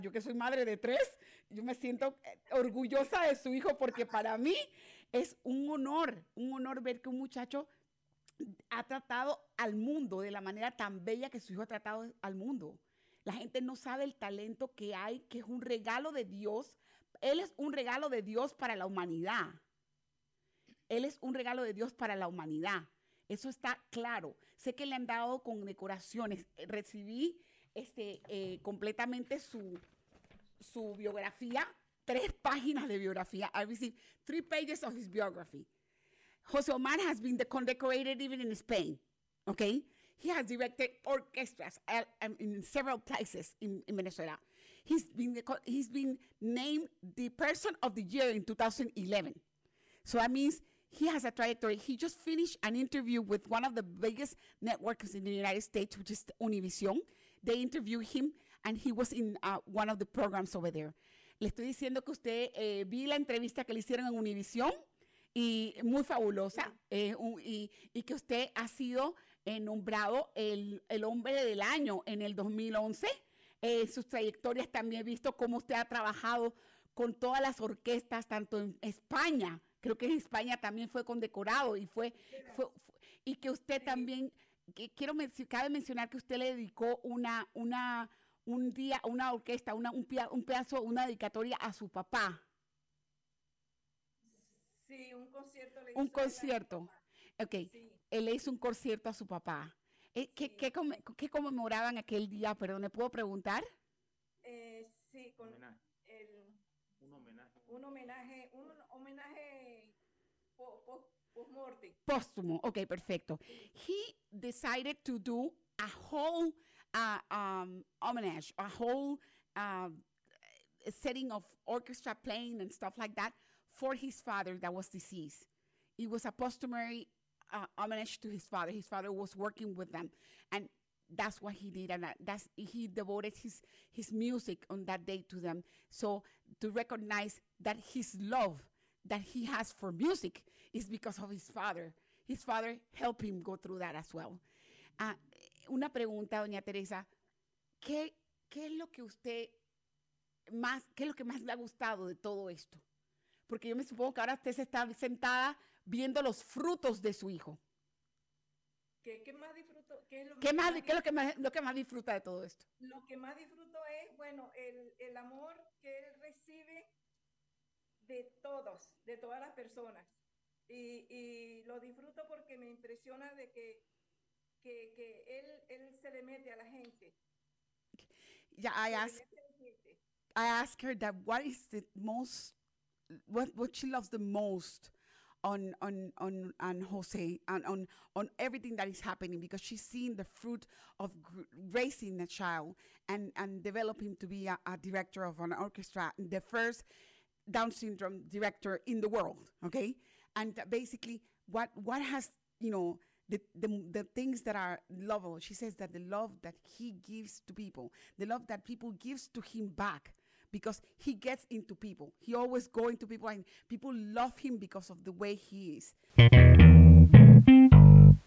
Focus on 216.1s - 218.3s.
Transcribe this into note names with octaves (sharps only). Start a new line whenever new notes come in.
A#2
E2 B2
E2 D#3
B2 D#3 G#3 A3
C4
G1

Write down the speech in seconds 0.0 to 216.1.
Yo que soy madre de tres, yo me siento eh, orgullosa de su hijo porque para mí es un honor, un honor ver que un muchacho ha tratado al mundo de la manera tan bella que su hijo ha tratado al mundo. La gente no sabe el talento que hay, que es un regalo de Dios. Él es un regalo de Dios para la humanidad. Él es un regalo de Dios para la humanidad. Eso está claro. Sé que le han dado con decoraciones. Eh, Recibí este, eh, completamente su, su biografía, tres páginas de biografía. I received three pages of his biography. Jose Omar has been condecorated even in Spain. Okay, he has directed orchestras um, in several places in, in Venezuela. He's been he's been named the person of the year in 2011. So that means he has a trajectory. He just finished an interview with one of the biggest networks in the United States, which is Univision. They interviewed him, and he was in uh, one of the programs over there. Le estoy diciendo que usted eh, vi la entrevista que le hicieron en Univision y muy fabulosa, eh, un- y, y que usted ha sido eh, nombrado el, el hombre del año en el 2011. Eh, sus trayectorias también he visto cómo usted ha trabajado con todas las orquestas, tanto en España creo que en España también fue condecorado y fue, fue, fue- y que usted también, que quiero cabe mencionar que usted le dedicó una, una, un día, una orquesta, una, un, un pedazo, una dedicatoria a su papá, Sí, un concierto le un concierto. Ok, Sí. él le hizo un concierto a su papá. Eh, ¿Qué, Sí. qué, conmemoraban aquel día? Perdón, ¿le puedo preguntar? Eh, sí, con el, Un homenaje. un homenaje, un homenaje po- po- post-mortem. Póstumo. Okay, perfecto. He decided to do a whole uh, um, homage, a whole um, setting of orchestra playing and stuff like that for his father that was deceased. It was a posthumous uh, homage to his father. His father was working with them, and that's what he did, and that- that's he devoted his his music on that day to them. So to recognize that his love that he has for music is because of his father. His father helped him go through that as well. Ah, una pregunta, doña Teresa, ¿qué, ¿qué es lo que usted más, qué es lo que más le ha gustado de todo esto? Porque yo me supongo que ahora usted se está sentada viendo los frutos de su hijo. ¿Qué, qué más disfruto? ¿Qué es lo, ¿Qué, que más, más qué es lo que más, lo que más disfruta de todo esto? Lo que más disfruto es, bueno, el, el amor que él recibe de todos, de todas las personas. Y, y lo disfruto porque me impresiona de que, que, que él, él se le mete a la gente. Yeah, I asked. I asked her that what is the most, what, what she loves the most on on on on Jose and on on everything that is happening because she's seen the fruit of raising a child and and develop him to be a, a director of an orchestra, the first Down syndrome director in the world. Okay, and basically what what has you know the, the, the things that are lovable. She says that the love that he gives to people, the love that people gives to him back, because he gets into people. He always go into people and people love him because of the way he is,